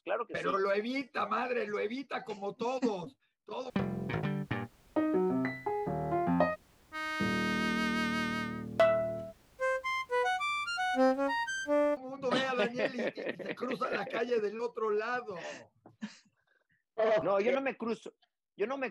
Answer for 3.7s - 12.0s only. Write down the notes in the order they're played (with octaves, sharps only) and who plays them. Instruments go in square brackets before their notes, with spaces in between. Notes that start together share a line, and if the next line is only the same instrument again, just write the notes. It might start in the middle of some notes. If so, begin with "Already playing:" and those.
[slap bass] F1 G3
G#1 A#2
D3 G3
G2 A#2
[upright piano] D#4
F#3
C3
B6
G#4
D#1
F4
F2
D#5
[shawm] D#4
[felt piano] D#1 A#2
[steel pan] E5
[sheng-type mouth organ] C5
C6
B4
F#5
D6
F6
F#5
C4
C#4
A#5
G6
D4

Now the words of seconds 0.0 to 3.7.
Claro que pero sí. Pero lo evita, madre, lo evita como todos. Todo